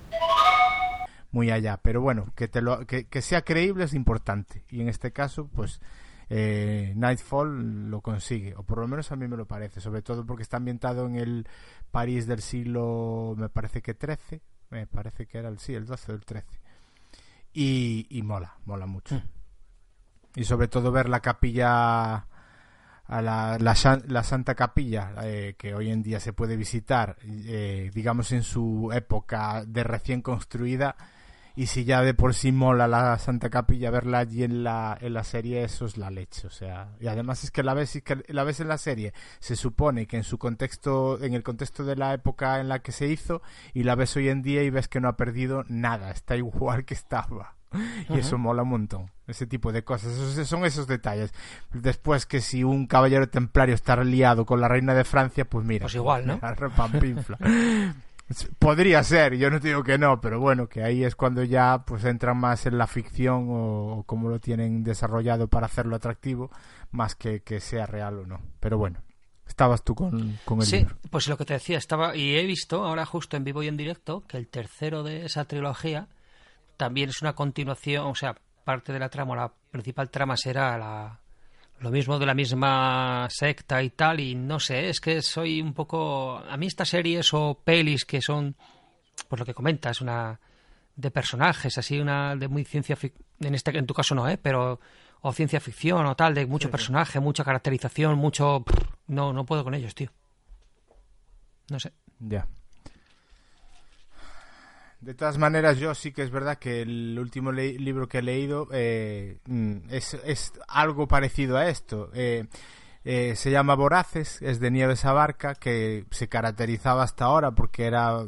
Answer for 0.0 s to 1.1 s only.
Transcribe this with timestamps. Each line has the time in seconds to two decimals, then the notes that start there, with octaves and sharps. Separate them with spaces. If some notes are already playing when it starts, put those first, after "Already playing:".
0.12 E5
0.20 B5
0.28 C#6
0.36 D#6
0.44 F#5